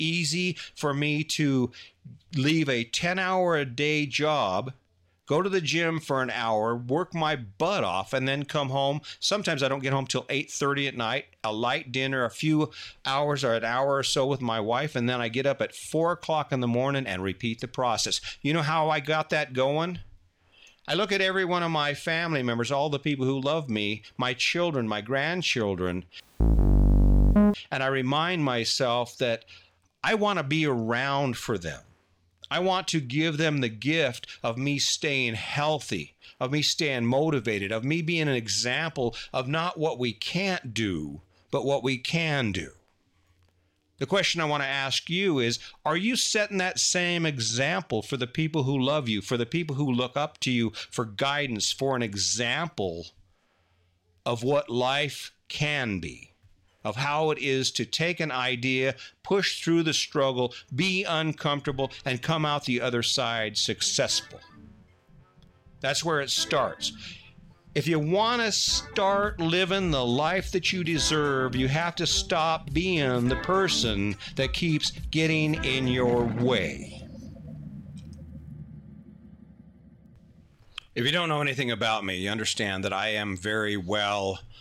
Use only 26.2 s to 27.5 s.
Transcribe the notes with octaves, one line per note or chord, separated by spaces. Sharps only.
A1
G1
G#3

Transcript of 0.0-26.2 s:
easy for me to leave a 10 hour a day job go to the gym for an hour, work my butt off, and then come home. Sometimes I don't get home till 8:30 at night. A light dinner, a few hours or an hour or so with my wife, and then I get up at four o'clock in the morning and repeat the process. You know how I got that going? I look at every one of my family members, all the people who love me, my children, my grandchildren,